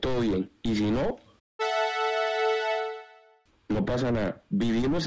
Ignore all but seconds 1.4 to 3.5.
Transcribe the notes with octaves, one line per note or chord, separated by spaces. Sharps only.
A4 E5 F#5